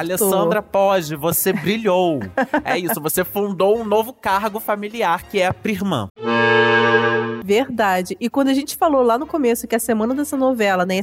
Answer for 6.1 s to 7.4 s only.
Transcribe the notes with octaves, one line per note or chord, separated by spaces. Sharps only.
A#2 A4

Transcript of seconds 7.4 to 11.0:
Verdade. E quando a gente falou lá no começo que a semana dessa novela né, ia